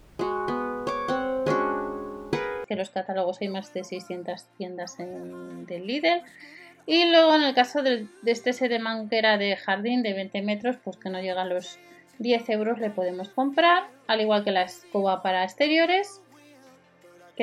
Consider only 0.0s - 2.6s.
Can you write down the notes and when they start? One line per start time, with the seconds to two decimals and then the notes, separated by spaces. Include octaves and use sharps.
0.19 G#3 F#4
0.48 B3
0.87 C#5 D6
1.08 C4 F#5
1.46 G#3 C#4 D4 F#4
2.33 G#4 A#4 B4 F#5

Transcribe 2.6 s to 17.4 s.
que los catálogos hay más de 600 tiendas en, del líder. Y luego en el caso de, este set de manguera de jardín de 20 metros, pues que no llega a los 10 euros le podemos comprar, al igual que la escoba para exteriores, que